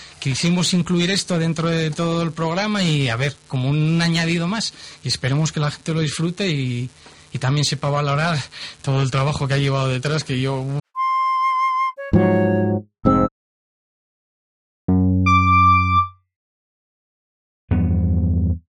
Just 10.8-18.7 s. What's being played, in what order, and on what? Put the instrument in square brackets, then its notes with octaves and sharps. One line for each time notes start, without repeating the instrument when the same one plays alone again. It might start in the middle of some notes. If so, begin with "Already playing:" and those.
[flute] C6
C#5
[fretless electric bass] G#2 F3 F#3 [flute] C#5
[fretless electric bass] F1 G#2 C4 [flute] E6
[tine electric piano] F#2
[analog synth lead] D6
[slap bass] E2 G2 F3 B3